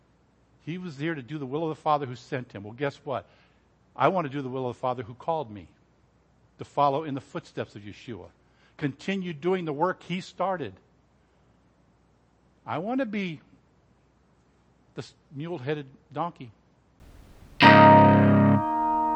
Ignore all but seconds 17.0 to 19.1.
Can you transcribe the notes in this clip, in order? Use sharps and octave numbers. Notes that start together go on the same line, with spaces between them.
G#2 C#3 A#3 D#4 D#5